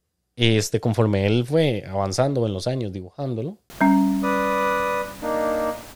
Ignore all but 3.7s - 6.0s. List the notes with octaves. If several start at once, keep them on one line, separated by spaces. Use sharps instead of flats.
G3 C#4
B4 D5 D#6
A#3 D4 D#4